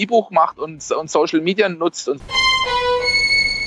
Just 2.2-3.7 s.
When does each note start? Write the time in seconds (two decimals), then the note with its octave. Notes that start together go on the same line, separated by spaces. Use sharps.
2.33 C6
2.68 B4
3.03 C#7